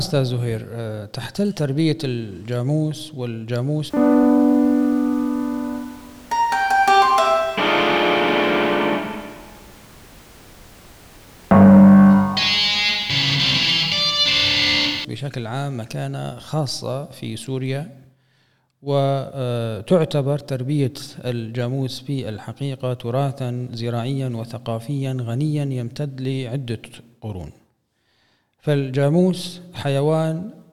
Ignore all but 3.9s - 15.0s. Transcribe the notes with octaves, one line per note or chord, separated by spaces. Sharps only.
B3 D4
A#5
G5
G5
G4
C6
E5
G#3 A3 D4 D#4 F4
G1
D#5 G#5
C#3 E3
G3 C4
E3
D5
D4 C5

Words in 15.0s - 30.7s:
بشكل عام مكانة خاصة في سوريا وتعتبر تربية الجاموس في الحقيقة تراثا زراعيا وثقافيا غنيا يمتد لعدة قرون فالجاموس حيوان